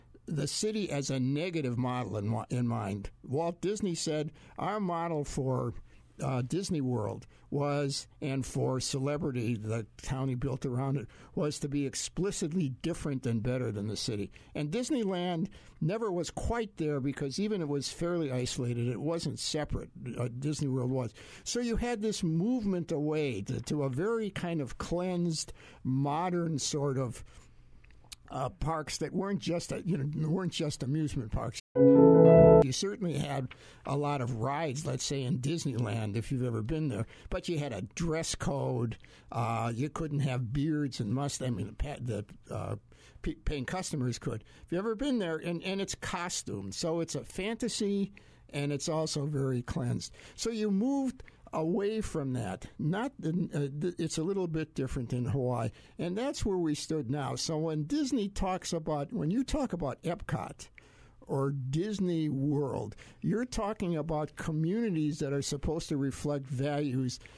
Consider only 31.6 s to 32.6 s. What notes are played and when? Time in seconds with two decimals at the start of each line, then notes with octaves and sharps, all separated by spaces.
31.75 C#3 B4
31.95 E3 A4
32.14 E3 B4
32.25 E5
32.34 C#2 B4
32.44 A4